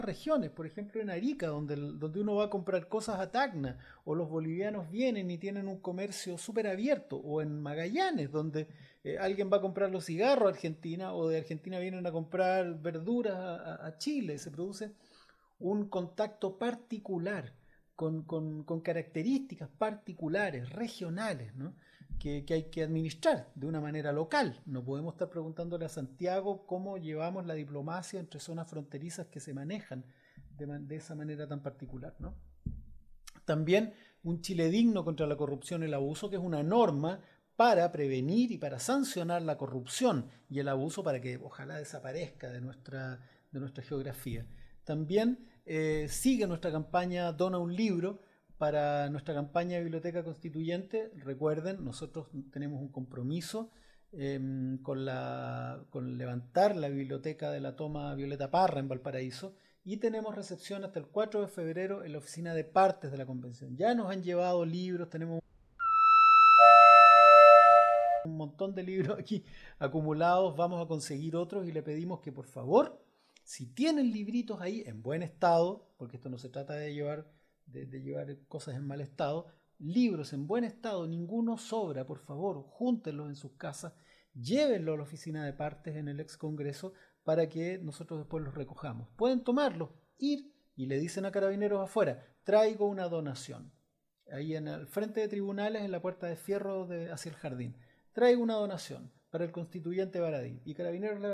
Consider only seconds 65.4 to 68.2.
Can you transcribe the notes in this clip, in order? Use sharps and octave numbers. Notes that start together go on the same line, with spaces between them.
E6
D5 F5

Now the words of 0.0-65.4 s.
regiones, por ejemplo en Arica, donde, donde uno va a comprar cosas a Tacna, o los bolivianos vienen y tienen un comercio súper abierto, o en Magallanes, donde eh, alguien va a comprar los cigarros a Argentina, o de Argentina vienen a comprar verduras a, a Chile, se produce un contacto particular con, características particulares, regionales, que, hay que administrar de una manera local. No podemos estar preguntándole a Santiago cómo llevamos la diplomacia entre zonas fronterizas que se manejan de, esa manera tan particular. También un Chile digno contra la corrupción y el abuso, que es una norma para prevenir y para sancionar la corrupción y el abuso para que ojalá desaparezca de nuestra, de nuestra geografía. También eh, sigue nuestra campaña Dona un libro para nuestra campaña de Biblioteca Constituyente. Recuerden, nosotros tenemos un compromiso em, con, la, con levantar la biblioteca de la toma Violeta Parra en Valparaíso y tenemos recepción hasta el 4 de febrero en la oficina de partes de la convención. Ya nos han llevado libros, tenemos